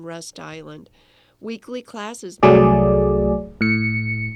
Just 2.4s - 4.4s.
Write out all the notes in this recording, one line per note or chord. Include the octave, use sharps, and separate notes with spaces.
C2 F#3 A3 G#4 D5
A2 C#7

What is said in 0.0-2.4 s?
Rust Island. Weekly classes